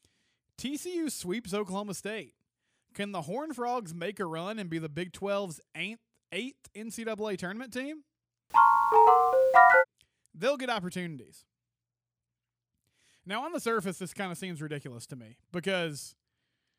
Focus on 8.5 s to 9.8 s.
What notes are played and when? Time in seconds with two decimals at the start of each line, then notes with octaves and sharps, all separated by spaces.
8.54 A5 A#5 C6 C#6 F6
8.92 A4 G#5 A#5
9.07 A#4 F#5 C6 D6
9.33 C5
9.54 F5 F#5 B5 D6 F6 A#6
9.70 C5 A5 F6 F#6 B6